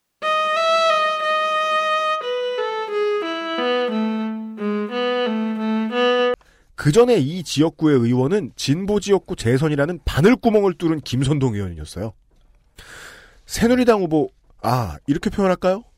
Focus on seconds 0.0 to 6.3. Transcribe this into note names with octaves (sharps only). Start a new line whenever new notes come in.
D#5
E5
D#5
D#5
B4
A4
G#4
E4
B3
A3
G#3
B3
A3
A3
B3